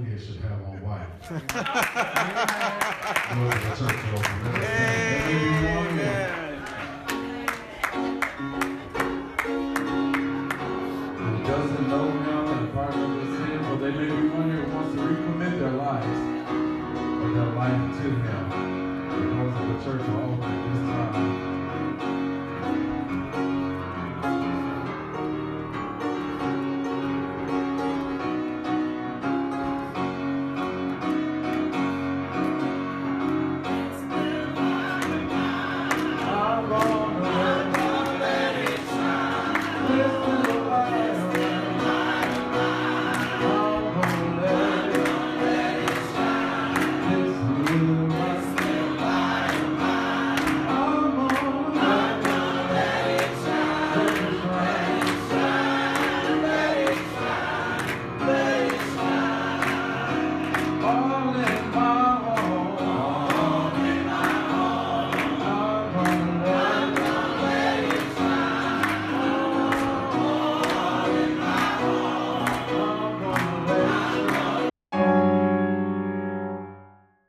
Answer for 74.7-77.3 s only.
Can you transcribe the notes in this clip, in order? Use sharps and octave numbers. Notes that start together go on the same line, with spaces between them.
G2 F#3 C#5 G#5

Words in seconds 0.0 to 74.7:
here should have on white. The church open. Let us sing. Let me be one Amen. who doesn't know him and part of his sin, or they may be one here who wants to recommit their lives or their life to him. The doors of the church are open this time.